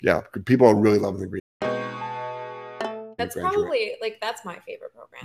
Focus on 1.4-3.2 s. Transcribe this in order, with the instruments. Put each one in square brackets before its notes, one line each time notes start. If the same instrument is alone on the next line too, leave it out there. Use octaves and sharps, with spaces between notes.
[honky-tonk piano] B2 G#3 [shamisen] C4 [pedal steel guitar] D#4 C#6 G6
[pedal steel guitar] A5
[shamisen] A3 A4